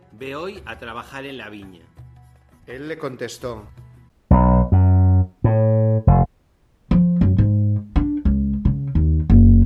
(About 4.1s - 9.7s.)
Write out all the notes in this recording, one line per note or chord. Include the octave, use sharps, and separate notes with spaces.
B1
F#2
A2
F1
F3
F#2
G#2
D4
C#2
C#3
D#2
F#1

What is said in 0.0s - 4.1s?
ve hoy a trabajar en la viña. Él le contestó,